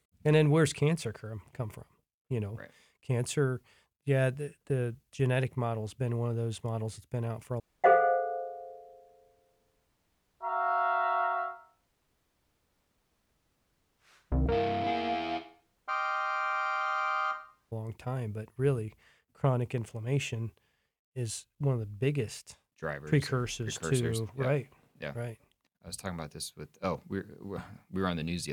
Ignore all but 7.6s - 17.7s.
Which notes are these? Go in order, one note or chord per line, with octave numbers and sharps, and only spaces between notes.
G#4 A4 C5 D#5 F5 F#5
F#4 E5 F5 A#5
C2 D#3
G2 A#3 E4 F5
E4 G#4
D#5 G5 C6 D6 F6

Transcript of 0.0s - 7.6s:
And then where's cancer come come from? You know, Right. cancer. Yeah, the, the genetic model's been one of those models that's been out for a